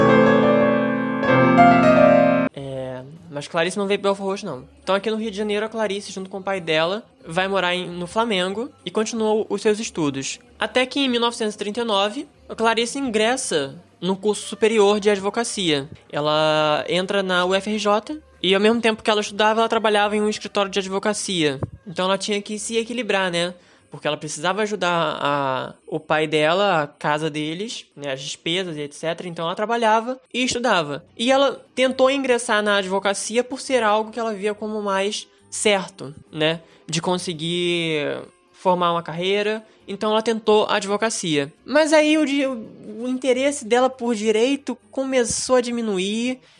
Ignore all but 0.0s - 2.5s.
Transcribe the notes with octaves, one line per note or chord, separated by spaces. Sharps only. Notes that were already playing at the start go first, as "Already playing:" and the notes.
Already playing: C3 E3 A3 C#5
C5
C#5
D5
C#5
C#5
C3 F3 A#3 C5
F5
E5
D#5
D5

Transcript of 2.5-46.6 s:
É... Mas Clarice não veio Belfor Roxo, não. Então aqui no Rio de Janeiro, a Clarice, junto com o pai dela, vai morar em, no Flamengo e continuou os seus estudos. Até que em 1939, a Clarice ingressa no curso superior de advocacia. Ela entra na UFRJ e ao mesmo tempo que ela estudava, ela trabalhava em um escritório de advocacia. Então ela tinha que se equilibrar, né? Porque ela precisava ajudar a, o pai dela, a casa deles, né, as despesas e etc. Então ela trabalhava e estudava. E ela tentou ingressar na advocacia por ser algo que ela via como mais certo, né, de conseguir formar uma carreira. Então ela tentou a advocacia. Mas aí o, o, o interesse dela por direito começou a diminuir